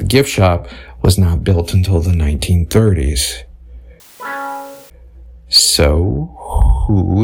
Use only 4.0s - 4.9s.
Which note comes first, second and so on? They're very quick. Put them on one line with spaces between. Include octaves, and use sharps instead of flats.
B4 A4 C#4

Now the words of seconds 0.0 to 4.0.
the gift shop was not built until the 1930s.